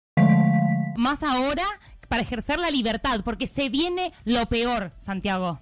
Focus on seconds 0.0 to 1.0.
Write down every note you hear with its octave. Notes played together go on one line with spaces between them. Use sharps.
D3 F3 G#3 A3 F5 B6